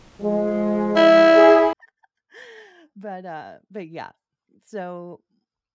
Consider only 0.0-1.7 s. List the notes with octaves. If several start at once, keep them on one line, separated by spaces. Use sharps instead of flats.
F3 G#3
E4
G#4